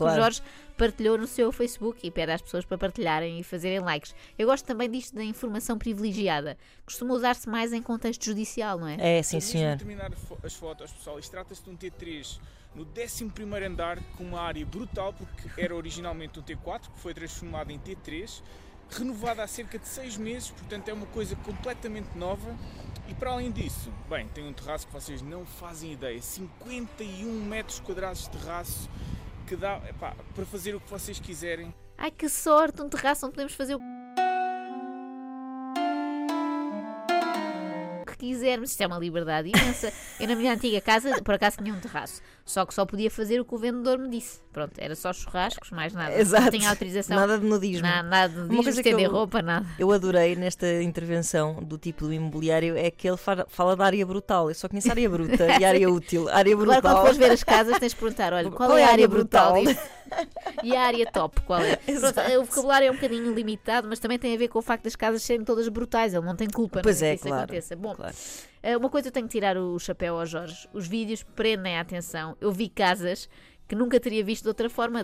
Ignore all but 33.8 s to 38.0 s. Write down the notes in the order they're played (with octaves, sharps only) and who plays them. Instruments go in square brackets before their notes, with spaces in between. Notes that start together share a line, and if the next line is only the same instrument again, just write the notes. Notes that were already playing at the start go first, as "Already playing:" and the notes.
Already playing: [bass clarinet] B3
[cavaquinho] F#4
[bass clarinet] C4
[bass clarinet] D4 [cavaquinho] F4
[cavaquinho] E4
[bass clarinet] G#3
A3
[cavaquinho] F4
E4
[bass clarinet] G#3 [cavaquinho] D#4
[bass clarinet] F#3
F3